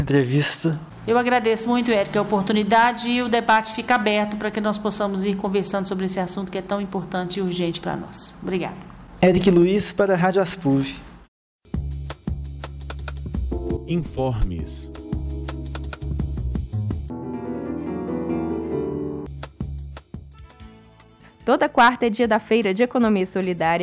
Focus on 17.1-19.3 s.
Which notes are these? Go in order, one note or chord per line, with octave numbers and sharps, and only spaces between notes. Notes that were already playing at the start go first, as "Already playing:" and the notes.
Already playing: E2 B2 F#3
B2 G3
A#3
E2 B3
C#4
E2 D4
F#3 A#3
E2 B3
E2 A#3
G3 A3
F#3
D2 G3
F#3
D3 G3